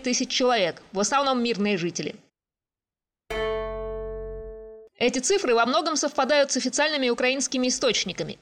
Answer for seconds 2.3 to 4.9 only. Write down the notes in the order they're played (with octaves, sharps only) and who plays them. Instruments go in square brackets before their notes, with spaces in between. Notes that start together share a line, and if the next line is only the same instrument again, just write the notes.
[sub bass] F#1 [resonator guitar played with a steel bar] A3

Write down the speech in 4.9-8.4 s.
Эти цифры во многом совпадают с официальными украинскими источниками.